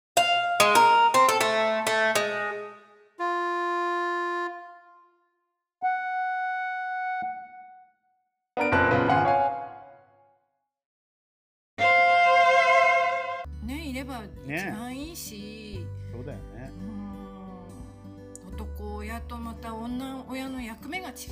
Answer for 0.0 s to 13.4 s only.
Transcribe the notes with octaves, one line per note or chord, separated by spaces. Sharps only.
F5
G#3
A#4
C4
A4
A3
A3
G#3
F4
F#5
B3 D4 A#4 D7
F#1 A#2 C4 B4 A5 F#6
B1 C#3 F4 B4
G#1 F4 F#5 G#5 C6
C#5 F5 G#5
C5 F5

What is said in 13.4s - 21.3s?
ねいれば一番いいし、ね、そうだよね。男親とまた女親の役目が違